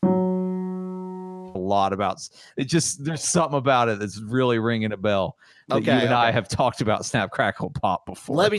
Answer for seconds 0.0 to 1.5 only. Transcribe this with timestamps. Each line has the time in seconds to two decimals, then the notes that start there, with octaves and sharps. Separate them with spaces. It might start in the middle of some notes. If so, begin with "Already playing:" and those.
0.03 F#3